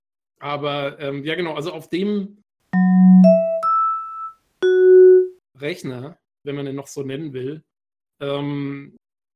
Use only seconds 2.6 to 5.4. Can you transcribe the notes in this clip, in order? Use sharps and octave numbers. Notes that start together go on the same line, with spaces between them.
F#3
E5
E6
F#4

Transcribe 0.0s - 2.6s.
aber ähm, ja, genau, also auf dem